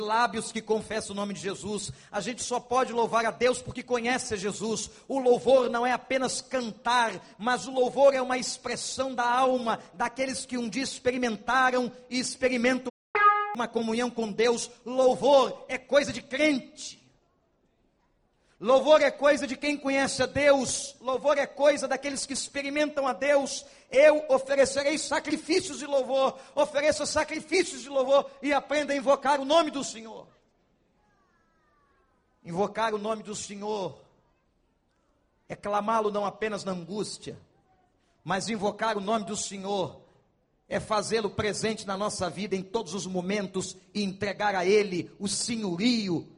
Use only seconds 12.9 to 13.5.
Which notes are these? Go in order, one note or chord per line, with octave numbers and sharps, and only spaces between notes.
G#4